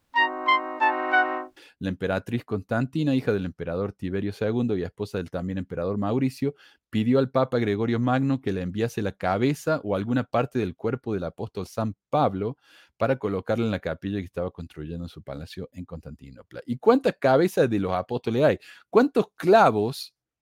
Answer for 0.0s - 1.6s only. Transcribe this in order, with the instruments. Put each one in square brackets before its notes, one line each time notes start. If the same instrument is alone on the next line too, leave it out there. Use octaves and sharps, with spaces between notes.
[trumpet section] C4 D#4 F#4 A#5
C6
C4 D#4 F#4 A5
F#5